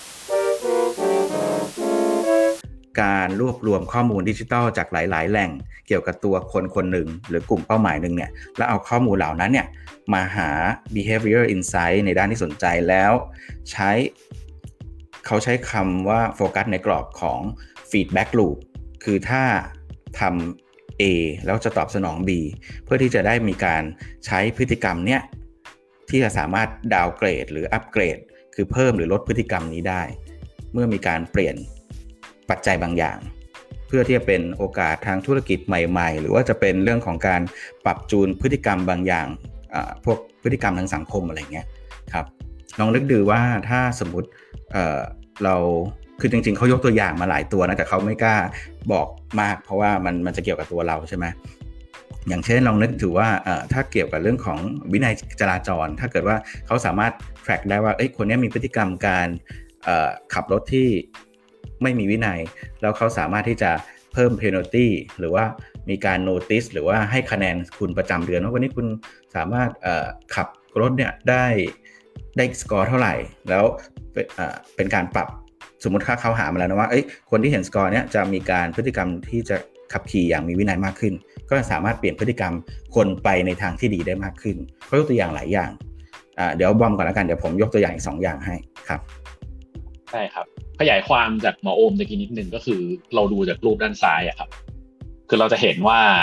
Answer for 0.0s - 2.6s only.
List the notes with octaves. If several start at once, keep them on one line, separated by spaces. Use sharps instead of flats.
G4 A#4 D5
A#3 F4 F#4 B4
F#3 G3 A3 D4 G4
G#2 D3 E3 F#3 G#3 D#4
G#3 A3 C#4 F4
E4 C#5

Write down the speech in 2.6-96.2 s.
การรวบรวมข้อมูลดิจิทัลจากหลาย ๆ แหล่งเกี่ยวกับตัวคนคนหนึ่งหรือกลุ่มเป้าหมายหนึ่งเนี่ยแล้วเอาข้อมูลเหล่านั้นเนี่ยมาหา behavior insight ในด้านที่สนใจแล้ว ใช้เขาใช้คำว่าโฟกัสในกรอบของ feedback loop คือถ้าทำ A แล้วจะตอบสนอง B เพื่อที่จะได้มีการใช้พฤติกรรมเนี้ยที่จะสามารถดาวเกรด หรืออัปเกรดคือเพิ่มหรือลดพฤติกรรมนี้ได้เมื่อมีการเปลี่ยนปัจจัยบางอย่างเพื่อที่จะเป็นโอกาสทางธุรกิจใหม่ ๆ หรือว่าจะเป็นเรื่องของการปรับจูนพฤติกรรมบางอย่างพวกพฤติกรรมทางสังคมอะไรเงี้ยครับลองนึกดูว่าถ้าสมมติเเราคือจริงๆเขายกตัวอย่างมาหลายตัวนะแต่เขาไม่กล้าบอกมาก เพราะว่ามันมันจะเกี่ยวกับตัวเราใช่ไหมอย่างเช่นลองนึกถือว่าถ้าเกี่ยวกับเรื่องของวินัยจราจร ถ้าเกิดว่าเขาสามารถ track ได้ว่าเอ้ยคนนี้มีพฤติกรรมการ ขับรถที่ไม่มีวินัยแล้วเขาสามารถที่จะเพิ่มเพนัลตี้หรือว่ามีการโนติสหรือว่าให้คะแนนคุณประจำเดือนว่าวันนี้คุณสามารถขับรถเนี่ยได้ได้สกอร์เท่าไหร่แล้วเป็นการปรับสมมติค่าเขาหามาแล้วนะว่าคนที่เห็นสกอร์เนี้ยจะมีการพฤติกรรมที่จะขับขี่อย่างมีวินัยมากขึ้นก็สามารถเปลี่ยนพฤติกรรมคนไปในทางที่ดีได้มากขึ้นเขายกตัวอย่างหลายอย่างเดี๋ยวบอมก่อนแล้วกันเดี๋ยวผมยกตัวอย่างอีกสองอย่างให้ครับใช่ครับขยายความจากหมอโอมตะกี้นิดนึงก็คือเราดูจากรูปด้านซ้ายอะครับคือเราจะเห็นว่า